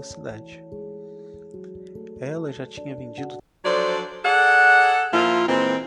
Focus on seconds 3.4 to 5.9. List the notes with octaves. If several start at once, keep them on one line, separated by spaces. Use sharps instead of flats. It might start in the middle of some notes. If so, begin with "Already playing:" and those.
F3 F#3 D4 A4 C5 D5
G#4 A4 D5 F#5
A#2 F3 E4 F4
A#2 E3 G#3 C4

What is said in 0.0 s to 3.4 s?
cidade. Ela já tinha vendido